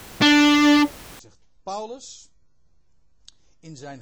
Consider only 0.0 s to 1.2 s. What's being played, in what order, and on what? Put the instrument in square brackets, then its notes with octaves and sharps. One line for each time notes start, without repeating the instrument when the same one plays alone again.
[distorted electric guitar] D4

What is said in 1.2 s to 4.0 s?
zegt Paulus in zijn